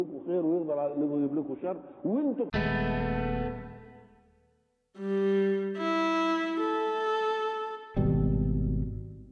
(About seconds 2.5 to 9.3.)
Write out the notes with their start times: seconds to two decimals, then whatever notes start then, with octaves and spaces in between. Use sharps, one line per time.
2.54 D#1 G#3 A3 B3
4.98 G3
5.77 E4
6.61 A4
7.97 G#1 B2 G3